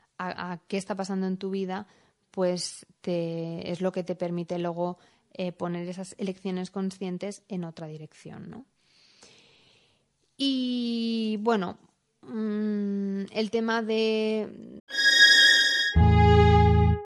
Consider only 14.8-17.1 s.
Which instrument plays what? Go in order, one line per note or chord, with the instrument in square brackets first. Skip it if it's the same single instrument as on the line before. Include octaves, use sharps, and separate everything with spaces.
[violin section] G#6 A#6
[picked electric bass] E2 A2 [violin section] G#4